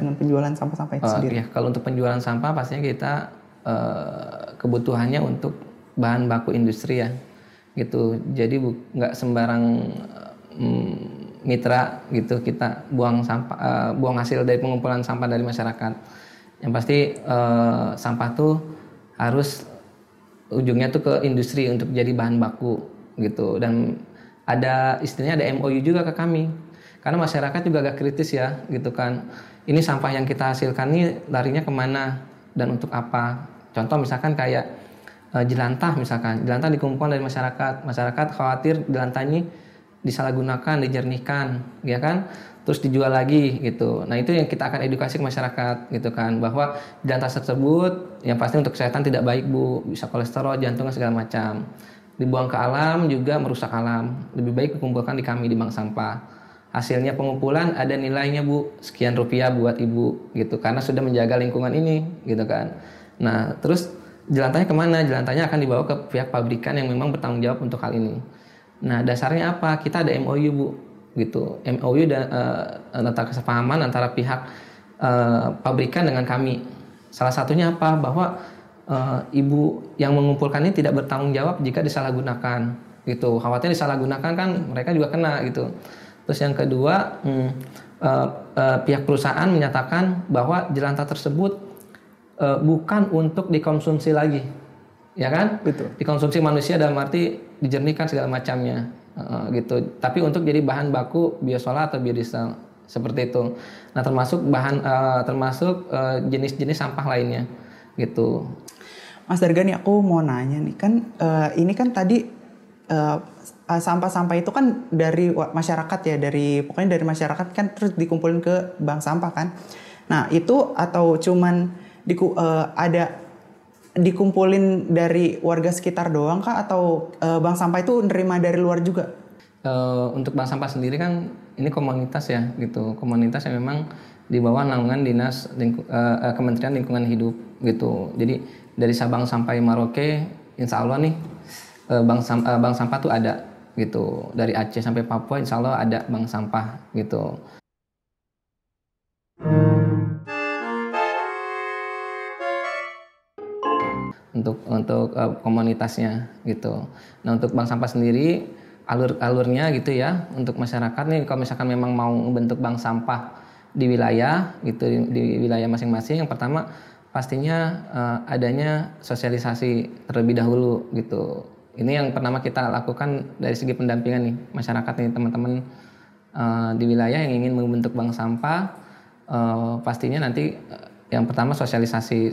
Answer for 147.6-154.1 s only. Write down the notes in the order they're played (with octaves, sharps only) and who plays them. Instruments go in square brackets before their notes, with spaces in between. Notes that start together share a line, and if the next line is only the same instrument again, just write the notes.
[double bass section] A2 D#3 F3
[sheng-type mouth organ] D4 G#4 A5
A#3 F4
F4 A4 C5 D#5 G#5 A5
F#4 G#4 C5
F4 C#5
D5 E5 C#6
[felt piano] G#4
[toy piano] D4 C6 [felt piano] F4 A4 C5
[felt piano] C2 C7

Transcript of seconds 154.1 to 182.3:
untuk untuk uh, komunitasnya gitu. Nah untuk bank sampah sendiri alur-alurnya gitu ya untuk masyarakat nih kalau misalkan memang mau membentuk bank sampah di wilayah gitu di, di wilayah masing-masing yang pertama pastinya uh, adanya sosialisasi terlebih dahulu gitu. Ini yang pertama kita lakukan dari segi pendampingan nih masyarakat nih teman-teman uh, di wilayah yang ingin membentuk bank sampah uh, pastinya nanti yang pertama sosialisasi.